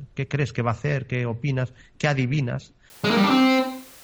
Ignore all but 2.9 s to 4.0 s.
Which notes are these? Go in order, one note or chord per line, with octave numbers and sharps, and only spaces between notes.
G#3
A#3
G3
D4
C4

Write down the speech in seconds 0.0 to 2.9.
¿Qué crees que va a hacer? ¿Qué opinas? ¿Qué adivinas?